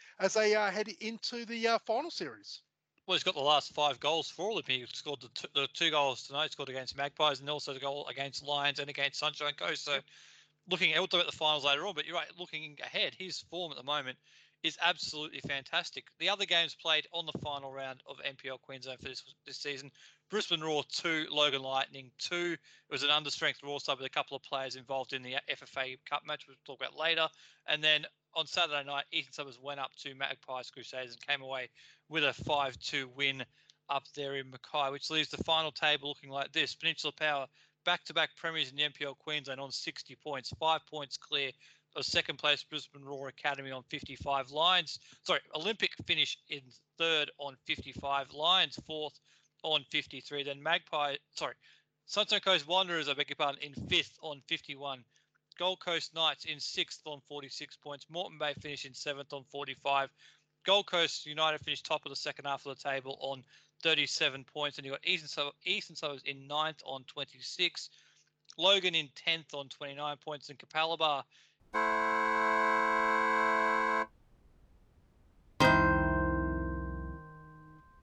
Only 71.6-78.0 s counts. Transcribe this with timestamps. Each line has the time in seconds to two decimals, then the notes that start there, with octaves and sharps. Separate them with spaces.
71.74 A3 E4 C5 F#5
75.60 C2 F2 D#3 C4 E4 C5 C6 G6